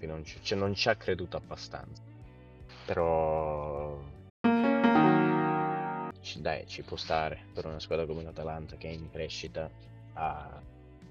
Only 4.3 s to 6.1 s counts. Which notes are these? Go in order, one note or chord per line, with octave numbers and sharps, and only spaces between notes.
A#3
C#4
A#3
D#3
F#3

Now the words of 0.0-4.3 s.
fino a un cioè non ci ha creduto abbastanza. Però